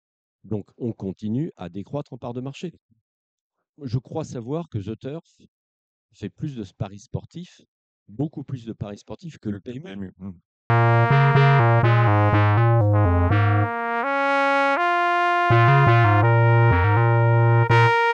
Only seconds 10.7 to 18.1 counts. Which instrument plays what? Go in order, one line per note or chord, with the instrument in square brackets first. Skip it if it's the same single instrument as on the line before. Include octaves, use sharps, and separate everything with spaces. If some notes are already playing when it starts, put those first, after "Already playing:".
Already playing: [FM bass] A#2 [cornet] A#3
[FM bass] C#3
C#3
A#2
[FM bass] A#2 [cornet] G#3
[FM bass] G#2
G#2
A#2
G#2
[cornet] G#3
[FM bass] F2
[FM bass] G#2 [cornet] A#3
[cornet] C#4
F4
[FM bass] A#2
C#3
A#2
G#2
[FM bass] A#2 [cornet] A#4
[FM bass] F2
G#2
A#2
[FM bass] A#2 [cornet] A#4